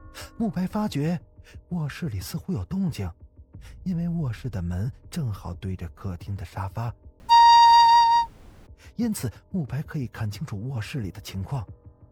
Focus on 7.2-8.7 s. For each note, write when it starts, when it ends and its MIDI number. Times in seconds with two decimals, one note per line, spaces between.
7.30 8.20 82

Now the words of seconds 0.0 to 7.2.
慕白发觉卧室里似乎有动静，因为卧室的门正好对着客厅的沙发，